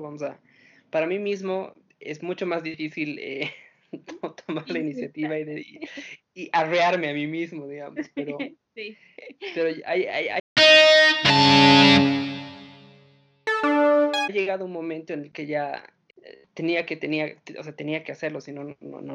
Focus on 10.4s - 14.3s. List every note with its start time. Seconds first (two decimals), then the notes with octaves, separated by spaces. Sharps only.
10.59 D#4 D#5
11.26 G2 C#3 A5
13.47 A4
13.63 D4
14.13 G#5